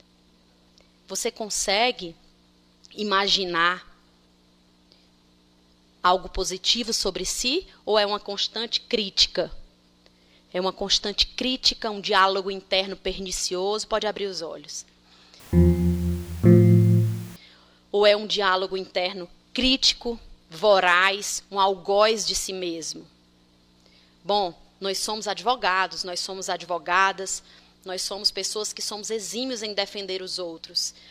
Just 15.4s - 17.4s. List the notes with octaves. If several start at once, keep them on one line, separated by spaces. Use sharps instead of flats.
E2 F3
A2 F3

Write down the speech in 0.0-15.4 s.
Você consegue imaginar algo positivo sobre si ou é uma constante crítica? É uma constante crítica, um diálogo interno pernicioso, pode abrir os olhos.